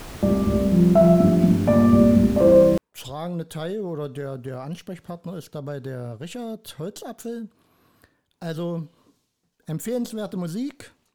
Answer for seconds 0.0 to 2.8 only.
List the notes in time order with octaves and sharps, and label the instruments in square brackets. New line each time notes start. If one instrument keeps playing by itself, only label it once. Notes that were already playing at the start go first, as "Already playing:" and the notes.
[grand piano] C2 D5
C2
F3
F3 E5
G2
G2
A#2 D5
C2
C2
D5
E3 C5